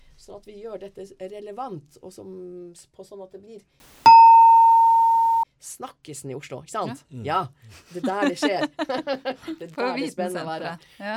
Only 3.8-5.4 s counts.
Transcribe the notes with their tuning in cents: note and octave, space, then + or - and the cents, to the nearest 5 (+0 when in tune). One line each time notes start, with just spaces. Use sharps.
A#5 -35